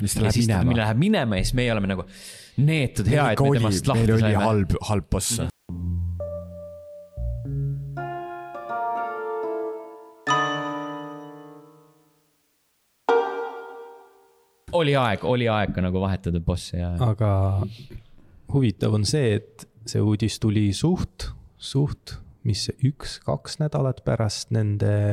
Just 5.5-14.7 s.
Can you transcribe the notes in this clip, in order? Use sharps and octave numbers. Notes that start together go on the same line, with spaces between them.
F2
D5
A#1
C#3
F4 G#5
D5
A#3
A4 F5 A#5
E4
D3 D#3 B5 D#6 A6
G4 A#4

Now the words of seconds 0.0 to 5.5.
ja, siis ta läheb minema ja siis meie oleme nagu neetud, hea, et me temast lahti saime. oli halb, halb boss.